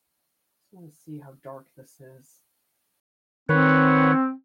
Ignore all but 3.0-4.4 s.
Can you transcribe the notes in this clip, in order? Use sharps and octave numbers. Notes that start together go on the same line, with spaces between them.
D#3 C4 B4 C#5 F#5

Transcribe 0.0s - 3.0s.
Just want to see how dark this is.